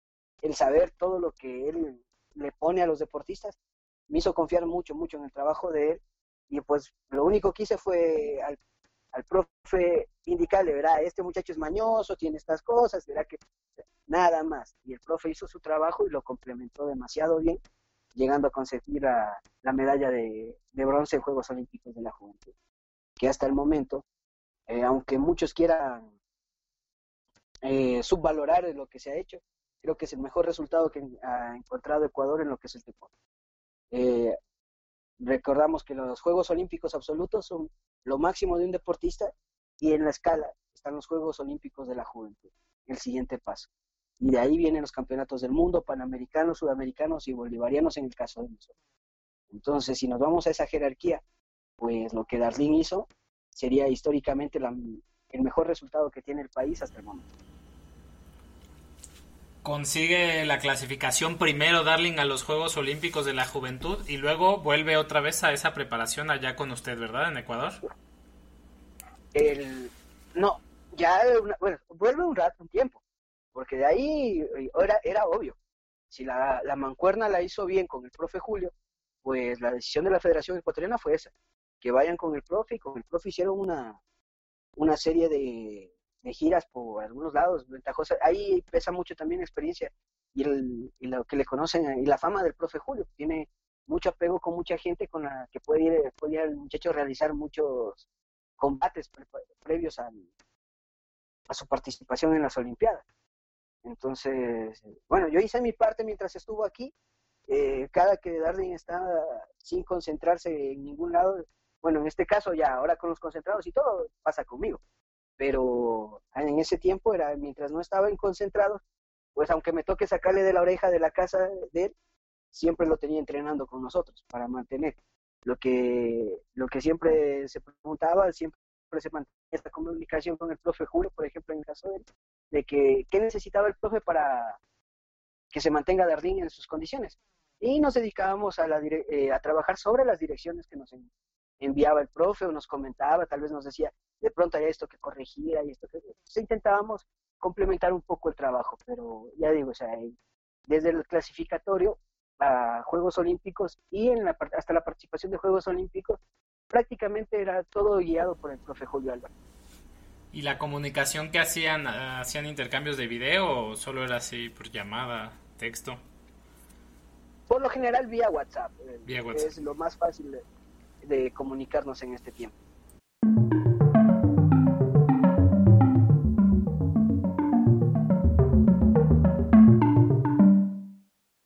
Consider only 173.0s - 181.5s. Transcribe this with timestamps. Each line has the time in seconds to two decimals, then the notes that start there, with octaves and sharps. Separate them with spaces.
173.23 A3
173.37 A#2
173.52 D#4
173.66 A#2
173.81 D3
173.95 A3
174.09 F#3
174.23 G2
174.38 D#3
174.52 C4
174.67 F#3
174.81 C3
174.95 D3
175.09 C4
175.24 F#3
175.38 F#2
175.52 G3
175.67 A2
175.81 C4
175.95 A2
176.10 D3
176.24 D2
176.38 G3
176.52 D2
176.67 D#3
176.81 F#2
176.96 A3
177.10 F#2
177.24 F#3
177.39 D4
177.53 A#3
177.67 A#2
177.81 D#3
177.95 A3
178.10 F#3
178.24 D#2
178.39 C3
178.53 D2
178.68 F#3
178.81 D2
178.95 D#3
179.10 D#2
179.25 F#3
179.39 D#2
179.53 A3
179.68 A#2
179.82 D4
179.97 A#2
180.10 C3
180.25 D4
180.39 G3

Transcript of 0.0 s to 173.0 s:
el saber todo lo que él le pone a los deportistas, me hizo confiar mucho, mucho en el trabajo de él. Y pues lo único que hice fue al, al profe indicarle, verá, este muchacho es mañoso, tiene estas cosas, verá que nada más. Y el profe hizo su trabajo y lo complementó demasiado bien, llegando a conseguir la, medalla de, bronce en Juegos Olímpicos de la Juventud. Que hasta el momento, eh, aunque muchos quieran eh, subvalorar lo que se ha hecho, creo que es el mejor resultado que ha encontrado Ecuador en lo que es el deporte. Eh, recordamos que los Juegos Olímpicos absolutos son lo máximo de un deportista y en la escala están los Juegos Olímpicos de la Juventud, el siguiente paso. Y de ahí vienen los campeonatos del mundo, panamericanos, sudamericanos y bolivarianos en el caso de nosotros. Entonces, si nos vamos a esa jerarquía, pues lo que Darlene hizo sería históricamente el mejor resultado que tiene el país hasta el momento. Consigue la clasificación primero Darling a los Juegos Olímpicos de la Juventud y luego vuelve otra vez a esa preparación allá con usted, ¿verdad? En Ecuador. El, no, ya bueno, vuelve un rato, un tiempo, porque de ahí era, era obvio. Si la, la mancuerna la hizo bien con el profe Julio, pues la decisión de la Federación Ecuatoriana fue esa, que vayan con el profe y con el profe hicieron una, una serie de, giras por algunos lados ventajosas. Ahí pesa mucho también la experiencia y, el, y lo que le conocen y la fama del profe Julio. Tiene mucho apego con mucha gente con la que puede ir, puede el muchacho realizar muchos combates previos a, a su participación en las Olimpiadas. Entonces, bueno, yo hice mi parte mientras estuvo aquí eh, cada que Darling está sin concentrarse en ningún lado, bueno, en este caso ya, ahora con los concentrados y todo, pasa conmigo. Pero en ese tiempo era, mientras no estaba en concentrado, pues aunque me toque sacarle de la oreja de la casa de él, siempre lo tenía entrenando con nosotros para mantener. Lo que, lo que siempre se preguntaba, siempre se mantenía esta comunicación con el profe Julio, por ejemplo, en el caso de él, de que qué necesitaba el profe para que se mantenga Darling en sus condiciones y nos dedicábamos a, la eh, a trabajar sobre las direcciones que nos enviaba el profe o nos comentaba, tal vez nos decía, de pronto hay esto que corregir, y esto que... Entonces intentábamos complementar un poco el trabajo, pero ya digo, o sea, desde el clasificatorio a Juegos Olímpicos y en la, hasta la participación de Juegos Olímpicos, prácticamente era todo guiado por el profe Julio Álvarez. ¿Y la comunicación que hacían, hacían intercambios de video o solo era así por llamada, texto? Por lo general vía WhatsApp, eh, es lo más fácil de, comunicarnos en este tiempo.